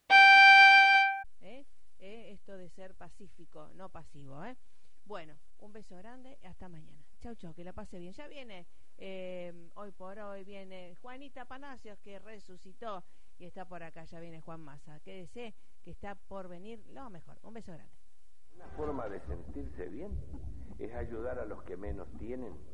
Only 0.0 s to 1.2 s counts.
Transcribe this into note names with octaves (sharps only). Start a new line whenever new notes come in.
G5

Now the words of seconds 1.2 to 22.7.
¿eh? ¿Eh? Esto de ser pacífico, no pasivo. ¿eh? Bueno, un beso grande y hasta mañana. Chau, chau, que la pase bien. Ya viene, eh, hoy por hoy viene Juanita Panacios que resucitó y está por acá. Ya viene Juan Massa. Quédese que está por venir lo mejor. Un beso grande. Una forma de sentirse bien es ayudar a los que menos tienen